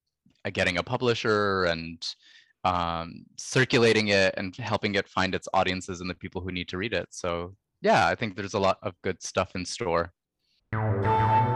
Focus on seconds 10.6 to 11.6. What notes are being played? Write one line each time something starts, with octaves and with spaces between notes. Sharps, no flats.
A2
G2
A2 A4
A2
B2